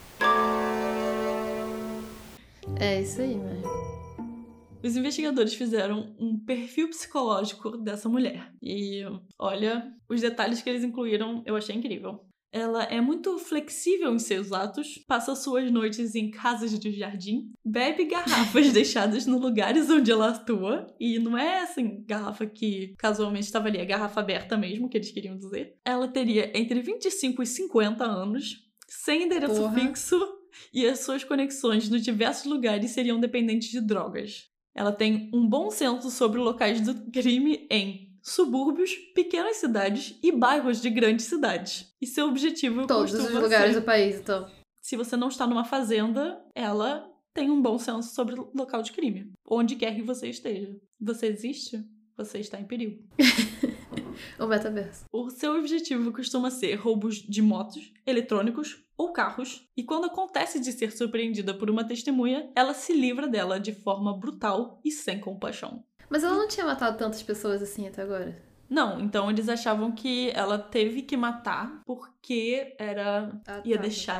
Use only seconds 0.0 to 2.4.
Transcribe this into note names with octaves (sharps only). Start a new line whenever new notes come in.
A3 F#4 A#4 C5 D5 D6 G#6